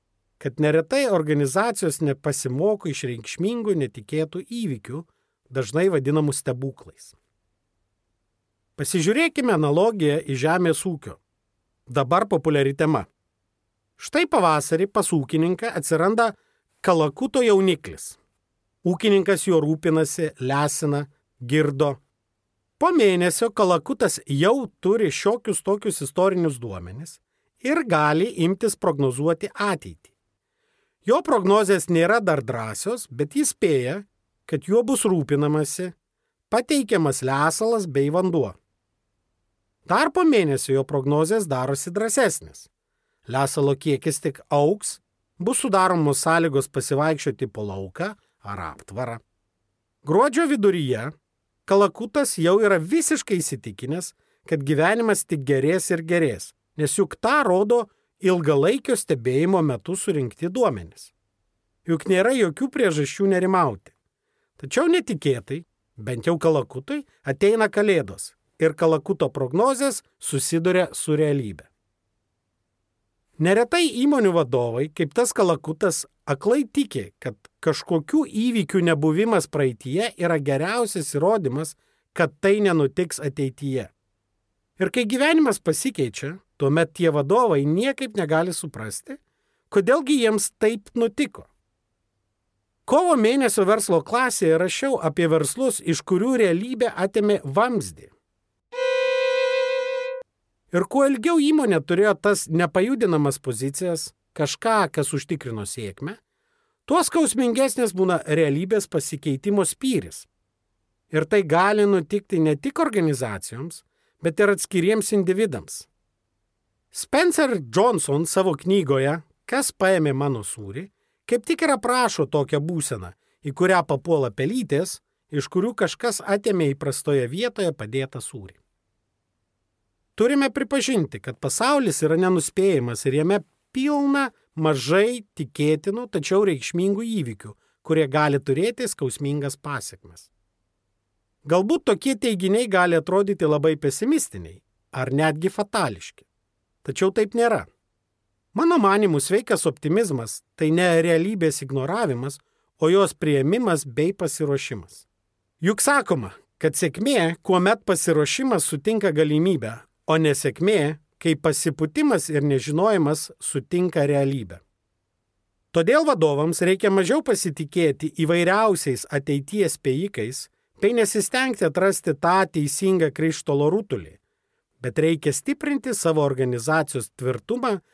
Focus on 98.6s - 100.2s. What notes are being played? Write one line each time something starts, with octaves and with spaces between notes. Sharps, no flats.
B4 C5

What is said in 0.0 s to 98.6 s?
kad neretai organizacijos nepasimoko iš reikšmingų netikėtų įvykių, dažnai vadinamų stebuklais. Pasižiūrėkime analogiją į žemės ūkio. dabar populiari tema. Štai pavasarį pas ūkininką atsiranda kalakuto jauniklis. Ūkininkas juo rūpinasi, lesina, girdo. Po mėnesio kalakutas jau turi šiokius tokius istorinius duomenis ir gali imtis prognozuoti ateitį. Jo prognozijas nėra dar drąsios, bet jis spėja, kad juo bus rūpinamasi, pateikiamas lesalas bei vanduo. Dar po mėnesio jo prognozijas darosi drąsesnės. Lesalo kiekis tik auks, bus sudaromos sąlygos pasivaikščioti po lauką ar aptvarą. Gruodžio viduryje Kalakutas jau yra visiškai įsitikinęs, kad gyvenimas tik gerės ir gerės, nes juk tą rodo ilgalaikio stebėjimo metu surinkti duomenys. Juk nėra jokių priežasčių nerimauti. Tačiau netikėtai, bent jau kalakutui, ateina kalėdos ir kalakuto prognozės susiduria su realybė. Neretai įmonių vadovai, kaip tas kalakutas, aklai tiki, kad kažkokių įvykių nebuvimas praeitie yra geriausias įrodymas, kad tai nenutiks ateityje. Ir kai gyvenimas pasikeičia, tuomet tie vadovai niekaip negali suprasti, kodėlgi jiems taip nutiko. Kovo mėnesio verslo klasėje rašiau apie verslus, iš kurių realybė atėmė vamzdį.